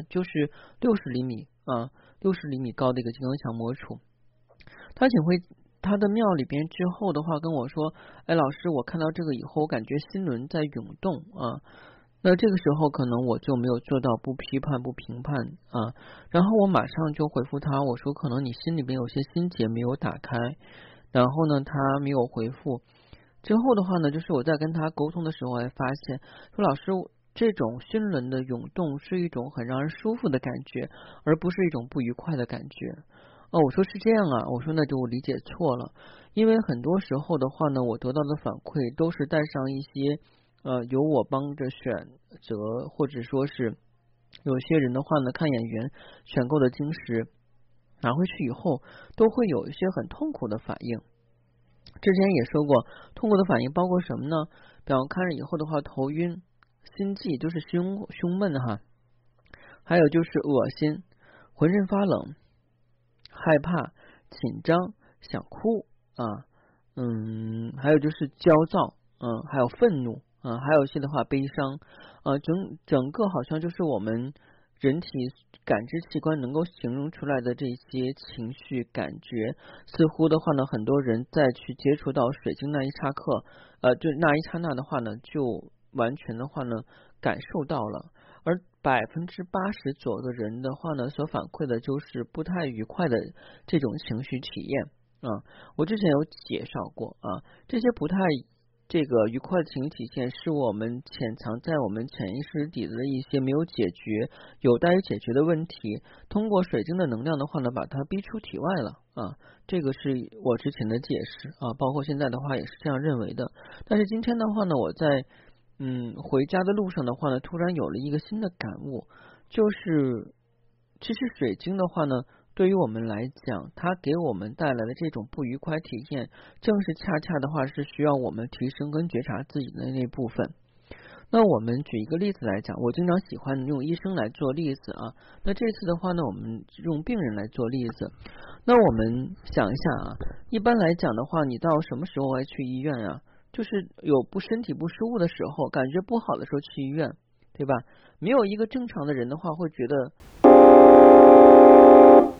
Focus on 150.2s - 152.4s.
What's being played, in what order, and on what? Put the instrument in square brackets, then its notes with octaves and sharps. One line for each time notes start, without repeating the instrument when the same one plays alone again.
[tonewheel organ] C4 D4 F4 G4 G#4